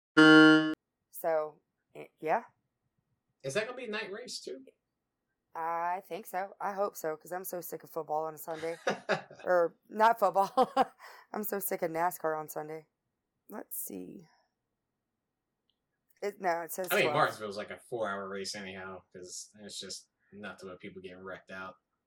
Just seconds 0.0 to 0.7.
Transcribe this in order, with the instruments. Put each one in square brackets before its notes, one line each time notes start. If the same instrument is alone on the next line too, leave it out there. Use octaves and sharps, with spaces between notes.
[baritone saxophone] D#3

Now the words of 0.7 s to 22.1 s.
So, eh, yeah, Is that gonna be a night race too? I think so. I hope so because I'm so sick of football on a Sunday. or not football. I'm so sick of NASCAR on Sunday. Let's see. It no, it says. I mean, 12. Martinsville's like a four-hour race anyhow, because it's just nothing but people getting wrecked out.